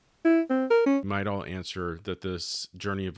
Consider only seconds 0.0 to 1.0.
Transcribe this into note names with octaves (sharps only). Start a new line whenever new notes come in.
E4
C4
A#4
C#4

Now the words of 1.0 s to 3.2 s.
might all answer that this journey of